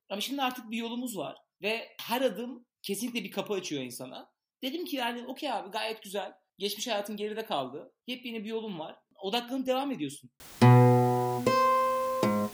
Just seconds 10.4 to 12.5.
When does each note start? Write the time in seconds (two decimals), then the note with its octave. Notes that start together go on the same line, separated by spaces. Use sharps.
10.61 B2
11.46 C5
12.23 G#2